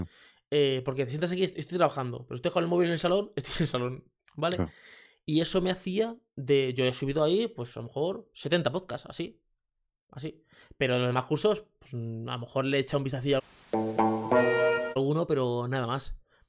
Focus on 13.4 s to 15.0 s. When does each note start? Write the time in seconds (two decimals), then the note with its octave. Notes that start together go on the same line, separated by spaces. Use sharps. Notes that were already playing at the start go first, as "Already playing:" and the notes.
13.73 A2
13.99 A2 G5
14.31 B2 A#4 D#5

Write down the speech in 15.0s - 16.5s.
alguno, pero nada más.